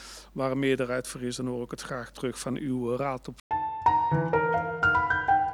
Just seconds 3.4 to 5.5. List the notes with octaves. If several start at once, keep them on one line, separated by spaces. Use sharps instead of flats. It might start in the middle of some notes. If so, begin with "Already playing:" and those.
A5
A#5
E3
A#4
F5
F6
B5
G6
G5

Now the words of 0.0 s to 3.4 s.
waar een meerderheid voor is, dan hoor ik het graag terug van uw raad op